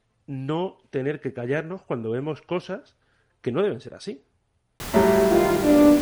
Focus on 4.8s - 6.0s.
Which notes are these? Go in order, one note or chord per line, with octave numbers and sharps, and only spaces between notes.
A2 F#3 G3
D#3 F4
D#2 B3 D4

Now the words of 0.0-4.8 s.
no tener que callarnos cuando vemos cosas que no deben ser así.